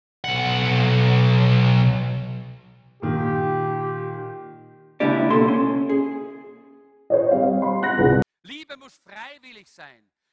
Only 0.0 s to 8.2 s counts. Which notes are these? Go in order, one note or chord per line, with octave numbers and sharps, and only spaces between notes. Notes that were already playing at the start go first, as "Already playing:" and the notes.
B1 F#5
A#2 D#3 G4
C#2 A#3 D4 E4 G4 D5
B2 A#3 A4 C6
C#4
G#4
C5 C#5 D#5
G3 C4 F5
B5 C6
F#5 F#6 A#6
G1 C2 G#4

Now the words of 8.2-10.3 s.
Liebe muss freiwillig sein.